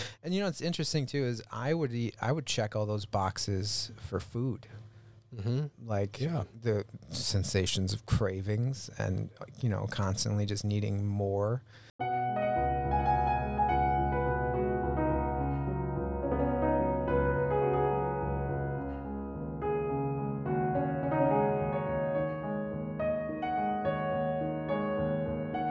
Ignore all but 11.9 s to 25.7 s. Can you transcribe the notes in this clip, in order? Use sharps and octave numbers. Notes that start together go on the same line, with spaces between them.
B2 F#5
G#3
D#5
F#5
C#2
C#2
G#5
F#5
G#5
B2
G#5
G#3
G#5
C#2 F#5
C#2
B4
B2
G#3 F#4
C#2
D#4
C#2
C#3
F#3
C#2
C#2 C#4
B3
C#4
C#3
D#4
C#4
F#3
C#2 B4
C#2
G#4
C#3 F#4
G#4
F#3
C#2
C#2
C#3
G#3
D#2
D#2 G#4
C#3
G#3
D#2 F#4
D#2 C#4
C#3 C#4
D#4
C#4
G#3 G#4
D#2
C#5
D#2
D#3 C#5
G#3
D#2
D#2 D#5
D#3
F#5
G#3
D#2 C#5
D#2
D#3
G#3 C#5
D#2
D#2
D#3 F#5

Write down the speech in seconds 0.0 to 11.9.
and you know what's interesting too is I would eat, I would check all those boxes for food, Mm-hmm. like Yeah. the sensations of cravings and you know constantly just needing more,